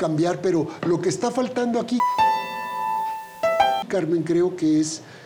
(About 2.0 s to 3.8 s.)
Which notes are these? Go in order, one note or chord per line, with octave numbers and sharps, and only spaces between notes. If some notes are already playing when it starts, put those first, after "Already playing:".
Already playing: B5
A5
E5
G5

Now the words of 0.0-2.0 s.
cambiar, pero lo que está faltando aquí,